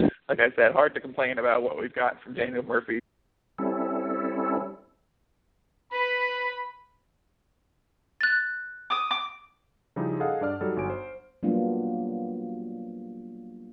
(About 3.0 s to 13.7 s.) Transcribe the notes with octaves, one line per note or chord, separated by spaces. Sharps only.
G3 C4 C#4 E4 A4
B4 B5
F#6 A6
D6 D#6
D6
C#3 F3 G3 D#4 E4 G4
G#4 A4 D#5 F5 F#5
G2 D4 D5 F6
F#3 G3 D#4 A4
G1 F#3 G#5 D7
C5
F#3 G3 A#3 B3 D4 F4